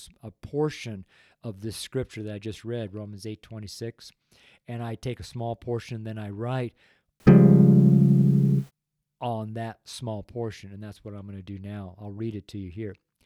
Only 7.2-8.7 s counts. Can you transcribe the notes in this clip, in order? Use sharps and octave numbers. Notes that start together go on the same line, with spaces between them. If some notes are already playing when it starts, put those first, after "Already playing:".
C#3 F3 G3 G#3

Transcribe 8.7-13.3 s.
on that small portion, and that's what I'm going to do now. I'll read it to you here.